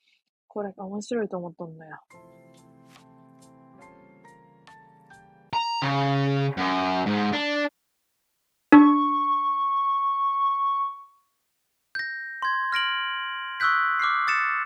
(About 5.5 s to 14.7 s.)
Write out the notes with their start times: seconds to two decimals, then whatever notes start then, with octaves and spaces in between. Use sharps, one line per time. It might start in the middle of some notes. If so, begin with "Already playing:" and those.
5.53 A#5
5.82 C#3
6.57 F#2
7.06 G#2
7.33 D4
8.72 D4 C#6
11.95 G6 A#6
12.42 C6 G#6
12.72 F6 A#6 D7 F#7
13.60 C#6 D#6 E6 F#6 G6 B6
13.99 D6 F6 G6 C7
14.27 D#6 A6 C#7 E7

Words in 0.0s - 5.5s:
これが面白いと思っとんのよ。